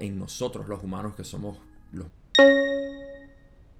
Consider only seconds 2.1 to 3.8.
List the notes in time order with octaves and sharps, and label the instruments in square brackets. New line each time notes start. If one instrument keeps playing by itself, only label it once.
[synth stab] C#4 A#6